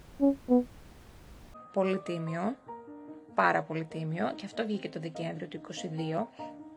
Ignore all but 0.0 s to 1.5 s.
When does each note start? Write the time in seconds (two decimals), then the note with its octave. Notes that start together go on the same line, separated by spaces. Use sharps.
0.21 C#4
0.50 B3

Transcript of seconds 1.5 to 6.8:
πολύ τίμιο, πάρα πολύ τίμιο, και αυτό βγήκε το Δεκέμβριο του 22,